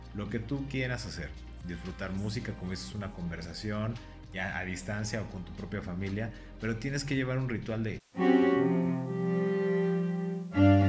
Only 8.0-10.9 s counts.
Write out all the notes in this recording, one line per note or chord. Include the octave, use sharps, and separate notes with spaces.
F#3 C4 C#4 F#4 G4
C3 F3
F3 G3 G4
G2 D4 F5